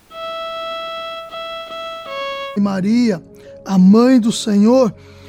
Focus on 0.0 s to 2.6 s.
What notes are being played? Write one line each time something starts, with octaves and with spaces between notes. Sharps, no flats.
E5
E5
E5
C#5